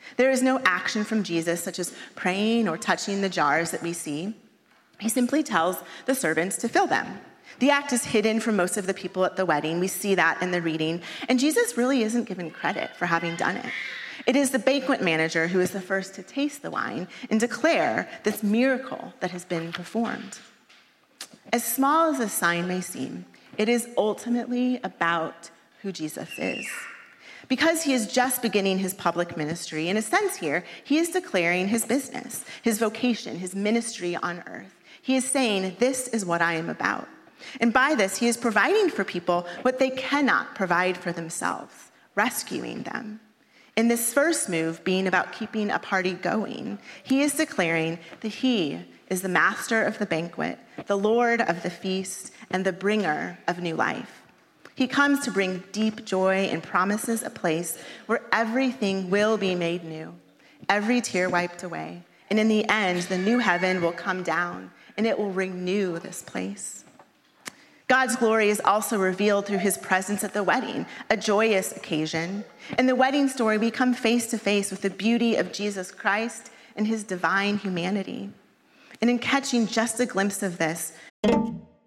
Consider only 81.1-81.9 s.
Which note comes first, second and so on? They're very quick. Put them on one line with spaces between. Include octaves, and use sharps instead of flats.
G#3 A#3 D4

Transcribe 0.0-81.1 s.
There is no action from Jesus, such as praying or touching the jars that we see. He simply tells the servants to fill them. The act is hidden from most of the people at the wedding. We see that in the reading. And Jesus really isn't given credit for having done it. It is the banquet manager who is the first to taste the wine and declare this miracle that has been performed. As small as this sign may seem, it is ultimately about who Jesus is. Because he is just beginning his public ministry, in a sense, here, he is declaring his business, his vocation, his ministry on earth. He is saying, This is what I am about. And by this, he is providing for people what they cannot provide for themselves, rescuing them. In this first move, being about keeping a party going, he is declaring that he is the master of the banquet, the Lord of the feast, and the bringer of new life. He comes to bring deep joy and promises a place where everything will be made new, every tear wiped away. And in the end, the new heaven will come down and it will renew this place. God's glory is also revealed through his presence at the wedding, a joyous occasion. In the wedding story, we come face to face with the beauty of Jesus Christ and his divine humanity. And in catching just a glimpse of this,